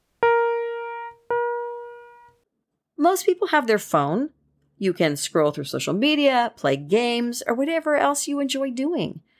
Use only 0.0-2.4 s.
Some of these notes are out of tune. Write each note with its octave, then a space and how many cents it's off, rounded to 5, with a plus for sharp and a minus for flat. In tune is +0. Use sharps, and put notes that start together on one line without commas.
A#4 +5
A#4 +40